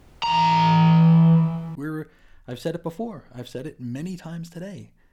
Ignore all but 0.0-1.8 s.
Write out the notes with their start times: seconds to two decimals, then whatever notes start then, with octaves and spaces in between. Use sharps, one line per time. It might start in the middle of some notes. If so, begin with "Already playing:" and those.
0.23 E3 A#5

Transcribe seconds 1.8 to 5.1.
We're I've said it before. I've said it many times today.